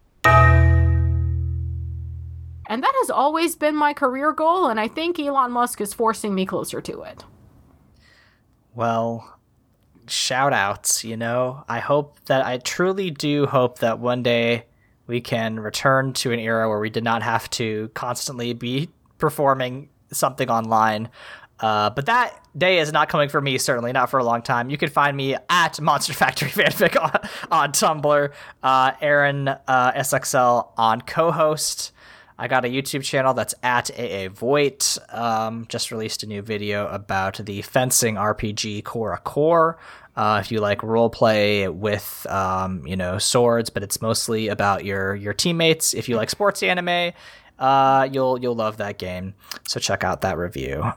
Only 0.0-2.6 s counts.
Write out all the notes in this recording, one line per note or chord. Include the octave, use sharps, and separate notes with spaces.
E2 B2 E5 A#6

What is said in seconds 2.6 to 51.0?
And that has always been my career goal. And I think Elon Musk is forcing me closer to it. well, shout outs, you know. I hope that I truly do hope that one day we can return to an era where we did not have to constantly be performing something online. Uh, but that day is not coming for me, certainly not for a long time. You can find me at Monster Factory Fanfic on, on Tumblr, uh, Aaron uh, SXL on co host. I got a YouTube channel that's at AA Voigt. Um, just released a new video about the fencing RPG Cora Core. Uh, if you like roleplay with, um, you know, swords, but it's mostly about your your teammates. If you like sports anime, uh, you'll you'll love that game. So check out that review.